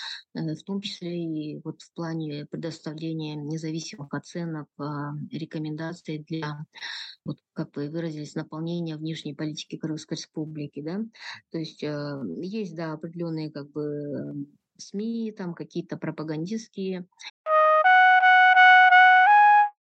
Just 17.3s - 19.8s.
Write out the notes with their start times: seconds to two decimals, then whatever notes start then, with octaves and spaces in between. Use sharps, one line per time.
17.48 D#5
17.84 F#5
18.20 F#5
18.55 F#5
18.91 F#5
19.27 G#5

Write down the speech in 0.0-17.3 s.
э, в том числе и вот в плане предоставления независимых оценок, а, рекомендаций для вот как вы выразились, наполнения внешней политики Кыргызской республики, да, то есть э, есть, да, определенные как бы СМИ, там какие-то пропагандистские